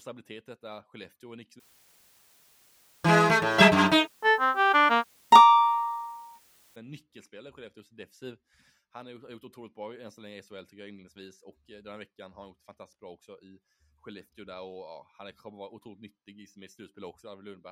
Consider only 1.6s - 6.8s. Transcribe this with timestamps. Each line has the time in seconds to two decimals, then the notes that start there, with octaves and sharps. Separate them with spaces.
3.04 E3 G#3
3.30 A3
3.42 A2
3.58 F#3 G#3 E5
3.72 F#2
3.92 D#4
4.24 A4
4.40 C4
4.56 G4
4.74 D4
4.90 A#3
5.32 A#5 D6